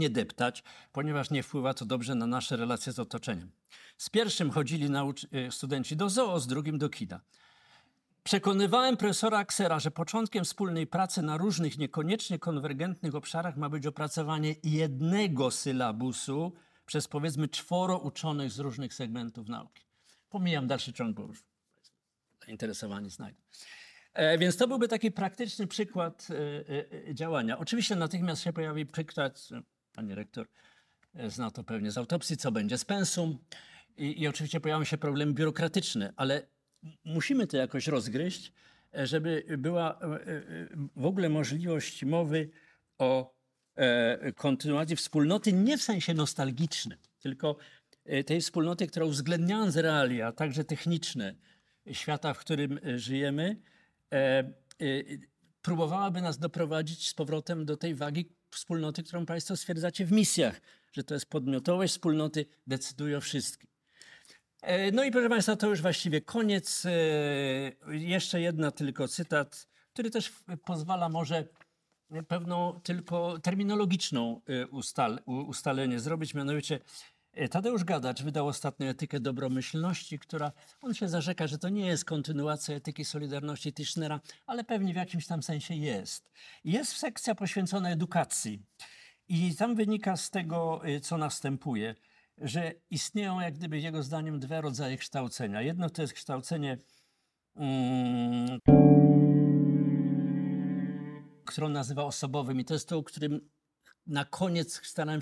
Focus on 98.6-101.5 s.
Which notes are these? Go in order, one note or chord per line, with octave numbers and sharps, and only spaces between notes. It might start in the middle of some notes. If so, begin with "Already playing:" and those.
D3 F#3 C4 C#4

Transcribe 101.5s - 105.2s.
które on nazywa osobowym i to jest to, którym na koniec staram